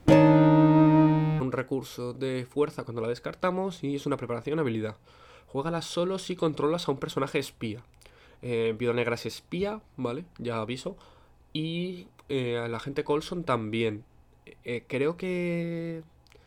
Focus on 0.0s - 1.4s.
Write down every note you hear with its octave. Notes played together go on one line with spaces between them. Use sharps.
D#3 D4 D#4 C#5 A5